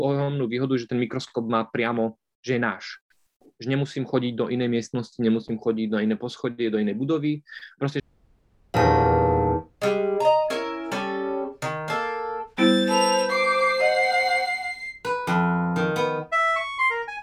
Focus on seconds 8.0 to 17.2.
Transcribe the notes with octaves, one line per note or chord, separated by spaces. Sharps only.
D#1 E2 D#4 F5 A5
G3 G#3
D#5 A#5
C#4 E4 A#4
G3 C#4 A4
D#3
A#3 A4
G3 B3 E4 C5 A6
A4 B4 F7
D6 C7
D#5 F#5
B4
F2
D#3
B3
E5
C#6
C6
A#4
G#5